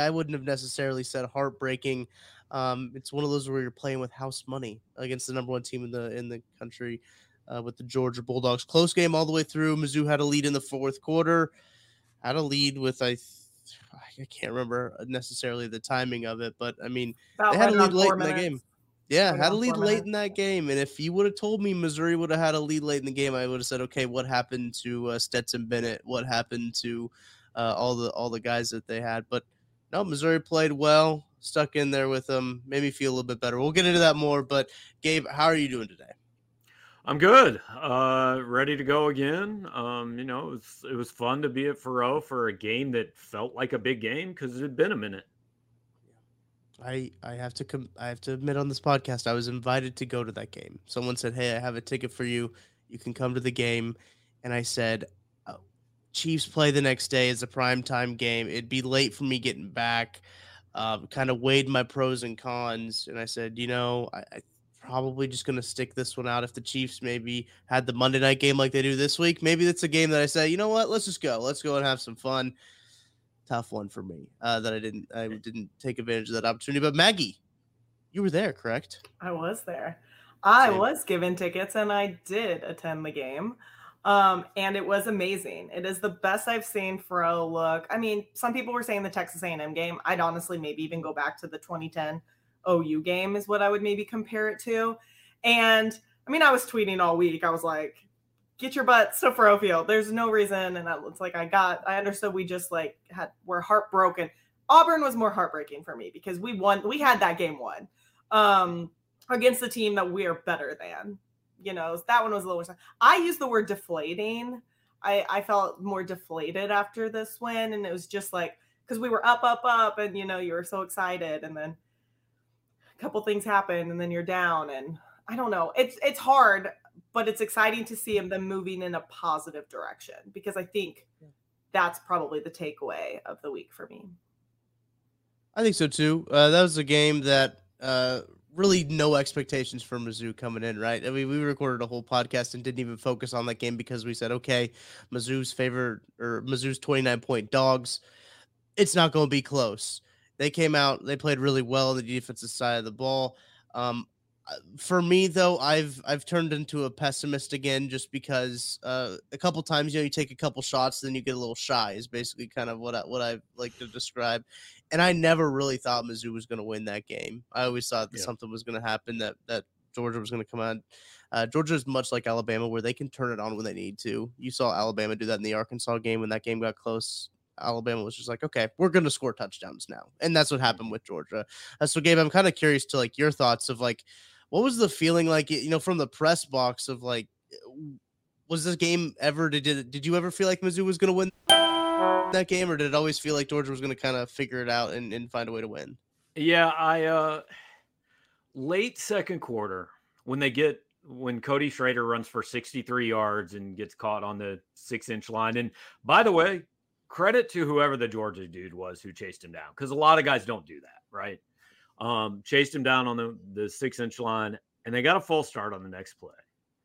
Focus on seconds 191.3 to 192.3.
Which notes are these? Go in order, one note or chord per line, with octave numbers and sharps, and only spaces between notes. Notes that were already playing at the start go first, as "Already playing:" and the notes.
E4 E5 G5 G7
F#3